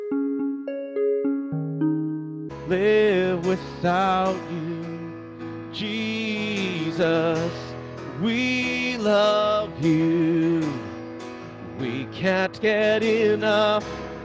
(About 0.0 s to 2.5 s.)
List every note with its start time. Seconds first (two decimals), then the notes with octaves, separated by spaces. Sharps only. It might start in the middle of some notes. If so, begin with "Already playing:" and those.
Already playing: G#4
0.11 C#4
0.39 C#4
0.68 C#5
0.96 G#4
1.24 C#4
1.52 D#3
1.81 D#4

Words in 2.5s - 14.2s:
live without you. Jesus, we love you. We can't get enough.